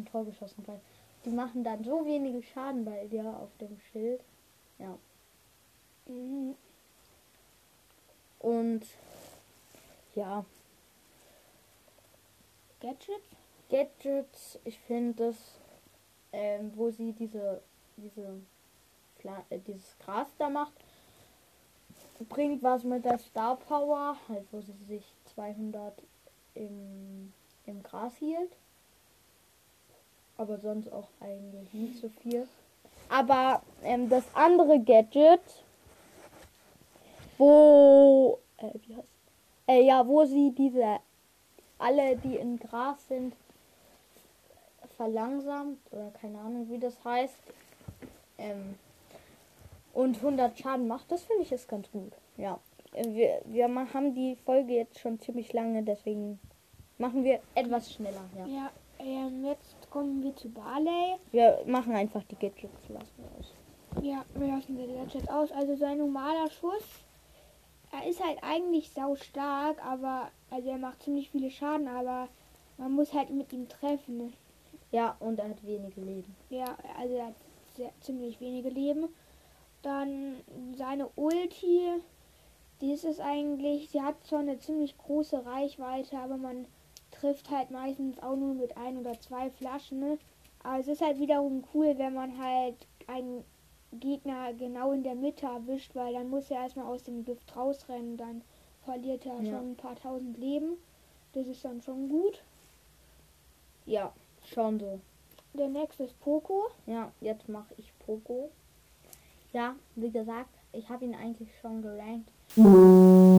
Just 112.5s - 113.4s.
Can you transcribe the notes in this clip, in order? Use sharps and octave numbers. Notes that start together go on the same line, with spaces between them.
A3
G3
F#3